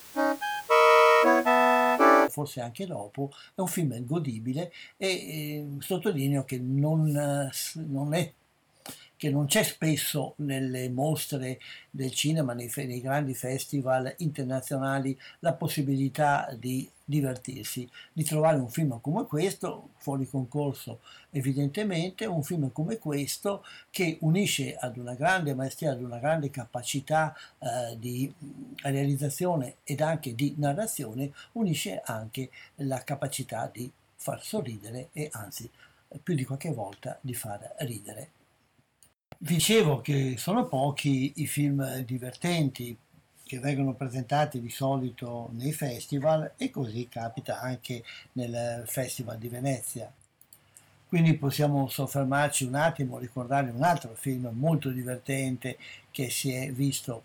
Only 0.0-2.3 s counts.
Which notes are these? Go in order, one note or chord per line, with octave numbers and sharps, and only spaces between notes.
C#4 D#4
G#5 G6
A#4 D#5 B5 C#6 E6
B3 E4 C#5
B3 E5 A5
C#4 D4 E4 G4 A4 D5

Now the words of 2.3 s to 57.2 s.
forse anche dopo, è un film godibile e eh, sottolineo che non, non è che non c'è spesso nelle mostre del cinema, nei, nei, grandi festival internazionali, la possibilità di divertirsi, di trovare un film come questo, fuori concorso evidentemente, un film come questo che unisce ad una grande maestria, ad una grande capacità eh, di realizzazione ed anche di narrazione, unisce anche la capacità di far sorridere e anzi più di qualche volta di far ridere. Dicevo che sono pochi i film divertenti che vengono presentati di solito nei festival e così capita anche nel Festival di Venezia. Quindi possiamo soffermarci un attimo, ricordare un altro film molto divertente che si è visto